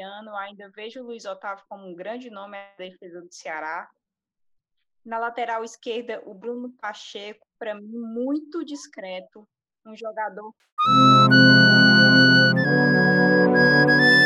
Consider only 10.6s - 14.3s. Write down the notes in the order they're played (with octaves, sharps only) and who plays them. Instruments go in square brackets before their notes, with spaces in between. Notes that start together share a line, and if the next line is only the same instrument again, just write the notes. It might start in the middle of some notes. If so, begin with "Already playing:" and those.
[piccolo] D#6
[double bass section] C3 F3 G#3 C4 [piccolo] E6
[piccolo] F#6
A6
[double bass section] D3 F#3 B3 [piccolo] G#6
[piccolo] G#6
G#6
A6